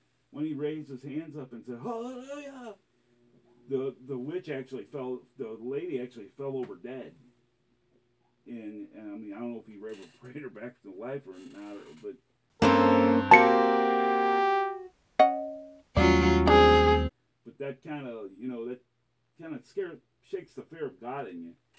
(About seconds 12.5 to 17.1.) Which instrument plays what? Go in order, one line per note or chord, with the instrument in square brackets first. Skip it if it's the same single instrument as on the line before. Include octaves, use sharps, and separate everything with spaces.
[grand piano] G2 C4 [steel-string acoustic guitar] A#3 C#4 C5 [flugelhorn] A4
[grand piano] A#3 C4 [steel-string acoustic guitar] F#4 [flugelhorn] G4 [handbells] A5 C#7
[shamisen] C#4 D#5 F#5
[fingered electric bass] D#2 G3 A3 [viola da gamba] F#3 C#4 F4 [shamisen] D5
[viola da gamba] C4 [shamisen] D4 [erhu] G#4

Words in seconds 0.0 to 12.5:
When he raised his hands up and said, Hallelujah! The the witch actually fell the lady actually fell over dead. And, and I mean I don't know if he ever prayed her back to life or not, but